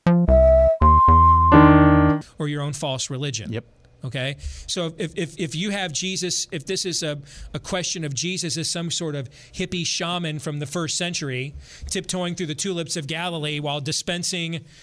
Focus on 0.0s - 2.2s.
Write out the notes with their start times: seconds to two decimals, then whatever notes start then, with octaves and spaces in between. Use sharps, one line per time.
0.06 F3
0.28 C2 E5
0.81 D#2 C6
1.08 E2
1.52 D#3 D4